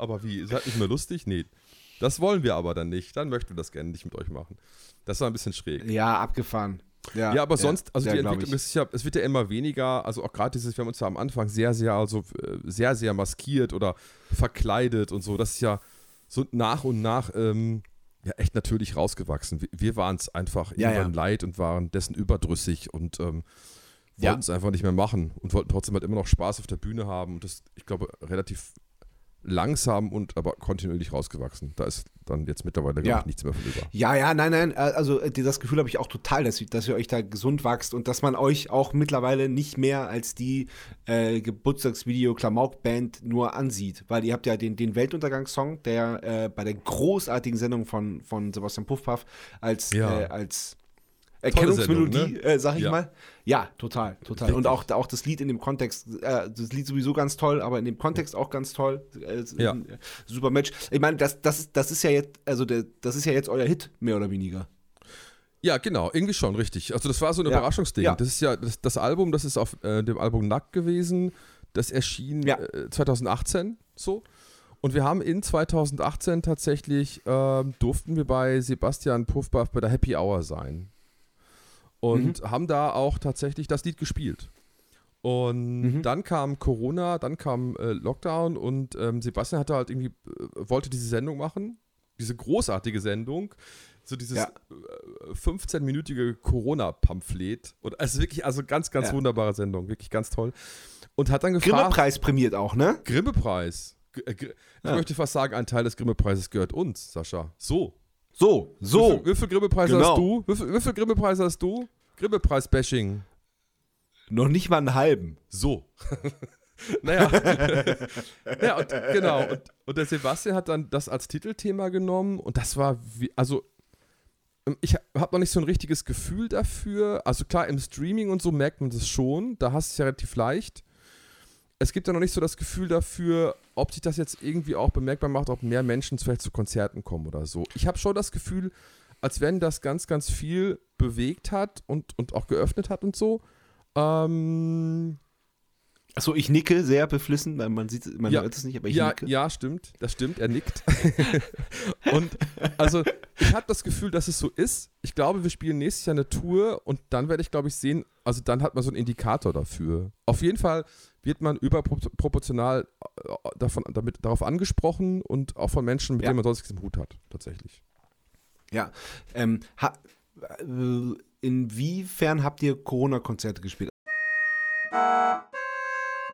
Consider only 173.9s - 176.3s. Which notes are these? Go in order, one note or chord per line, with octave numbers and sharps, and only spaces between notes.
D#5
G#3 A#3 E4 F#5
C5 C#5